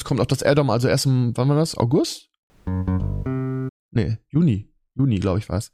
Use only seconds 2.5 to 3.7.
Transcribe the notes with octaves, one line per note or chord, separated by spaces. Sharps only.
F#2
F#2
G1
C3